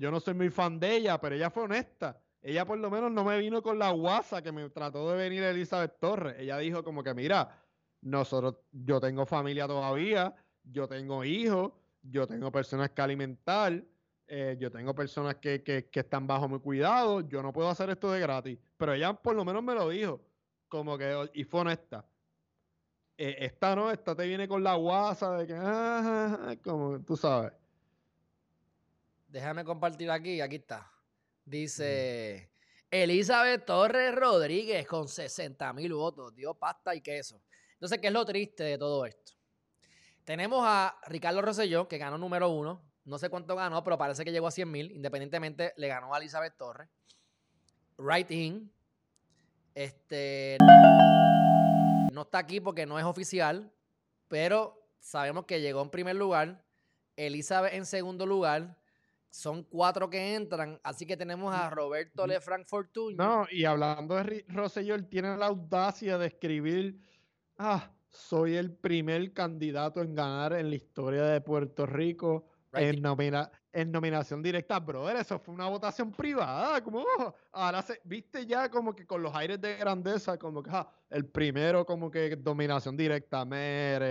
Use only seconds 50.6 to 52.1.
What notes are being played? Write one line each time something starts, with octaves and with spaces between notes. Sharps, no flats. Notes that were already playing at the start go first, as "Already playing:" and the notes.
Already playing: E3 G#3 C#4 F#5 G5
F5
E5
F#5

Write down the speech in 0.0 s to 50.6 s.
yo no soy muy fan de ella, pero ella fue honesta. Ella por lo menos no me vino con la guasa que me trató de venir Elizabeth Torres. Ella dijo como que, mira, nosotros, yo tengo familia todavía, yo tengo hijos, yo tengo personas que alimentar, eh, yo tengo personas que, que, están bajo mi cuidado, yo no puedo hacer esto de gratis. Pero ella por lo menos me lo dijo, como que, y fue honesta. Eh, esta no, esta te viene con la guasa de que, ah, como tú sabes. Déjame compartir aquí, aquí está. Dice Elizabeth Torres Rodríguez con 60 mil votos. Dio pasta y queso. Entonces, ¿qué es lo triste de todo esto? Tenemos a Ricardo Rosselló, que ganó número uno. No sé cuánto ganó, pero parece que llegó a 100 mil. Independientemente, le ganó a Elizabeth Torres. Right in. Este,